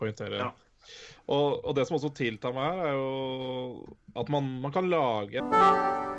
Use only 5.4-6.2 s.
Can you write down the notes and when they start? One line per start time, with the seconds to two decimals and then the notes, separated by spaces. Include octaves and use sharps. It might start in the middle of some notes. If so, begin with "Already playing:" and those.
Already playing: B3 D4
5.52 F#3 A4
5.60 G4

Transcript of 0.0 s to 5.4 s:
poengtere. Ja. Og, og det som også tiltar meg her, er jo at man, man kan lage